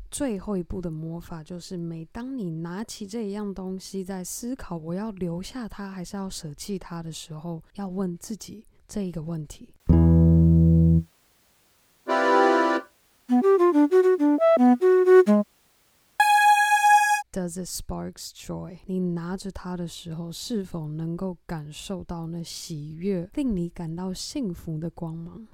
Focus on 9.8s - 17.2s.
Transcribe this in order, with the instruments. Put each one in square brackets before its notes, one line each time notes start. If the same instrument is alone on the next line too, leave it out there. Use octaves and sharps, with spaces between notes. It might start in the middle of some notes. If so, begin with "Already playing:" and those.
[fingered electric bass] E2 E3
[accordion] C4 E4 F4 G4 B4 D5
[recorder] B3
G4
F4
D4
F#4
F#4
D4
E5
B3
F#4
F#4
G#3
[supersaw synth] G#5